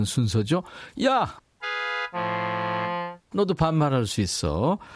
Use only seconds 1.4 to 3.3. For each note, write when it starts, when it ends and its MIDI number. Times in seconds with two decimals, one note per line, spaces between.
1.62 2.05 68
1.62 2.05 71
1.62 2.05 77
2.14 2.85 45
2.14 3.11 53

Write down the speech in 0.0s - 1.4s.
순서죠. 야,